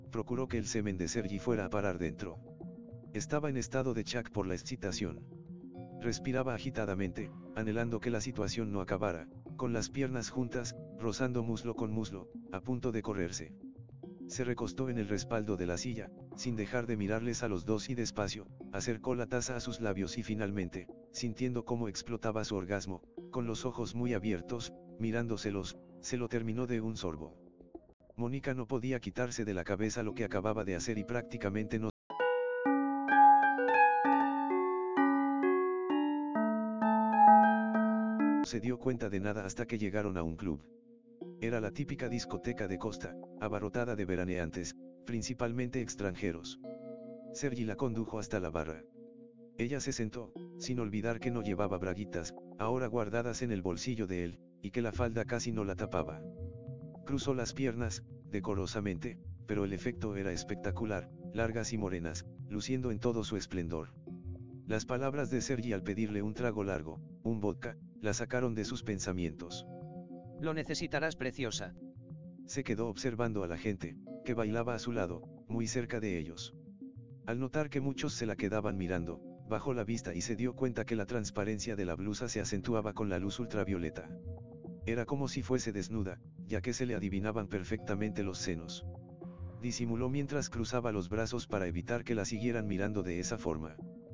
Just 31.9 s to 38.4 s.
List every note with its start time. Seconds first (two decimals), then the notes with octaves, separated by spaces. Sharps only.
32.10 B5
32.20 B4 A#5
32.66 C#4
33.08 C#4 G5 G#5
33.43 G5
33.58 B4
33.68 A5
33.74 G#5
34.05 C#4 A5
34.12 A#5
34.20 A5
34.50 F#4
34.97 C#4 B5
35.43 F#4
35.90 D4 A#5
36.35 A3
36.82 A3 A5
37.12 G#5
37.27 A3
37.43 G5
37.74 A3 G5
38.20 D4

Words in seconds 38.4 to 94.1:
se dio cuenta de nada hasta que llegaron a un club. Era la típica discoteca de costa, abarrotada de veraneantes, principalmente extranjeros. Sergi la condujo hasta la barra. Ella se sentó, sin olvidar que no llevaba braguitas, ahora guardadas en el bolsillo de él, y que la falda casi no la tapaba. Cruzó las piernas, decorosamente, pero el efecto era espectacular, largas y morenas, luciendo en todo su esplendor. Las palabras de Sergi al pedirle un trago largo, un vodka, la sacaron de sus pensamientos. Lo necesitarás preciosa. Se quedó observando a la gente, que bailaba a su lado, muy cerca de ellos. Al notar que muchos se la quedaban mirando, bajó la vista y se dio cuenta que la transparencia de la blusa se acentuaba con la luz ultravioleta. Era como si fuese desnuda, ya que se le adivinaban perfectamente los senos. Disimuló mientras cruzaba los brazos para evitar que la siguieran mirando de esa forma.